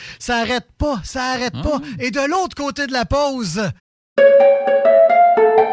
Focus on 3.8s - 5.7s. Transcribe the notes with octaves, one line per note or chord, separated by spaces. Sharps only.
C#5
G5
C#5
E5
F5
A4
G5